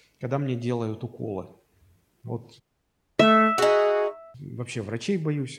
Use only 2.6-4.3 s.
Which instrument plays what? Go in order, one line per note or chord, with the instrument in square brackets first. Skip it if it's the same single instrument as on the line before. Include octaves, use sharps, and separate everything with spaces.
[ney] A3 [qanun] E5
[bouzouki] D#4 F#4 [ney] G#4